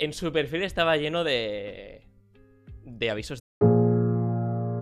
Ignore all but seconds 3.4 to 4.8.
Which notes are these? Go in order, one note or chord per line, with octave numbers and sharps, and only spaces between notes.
A#2 F3 G#4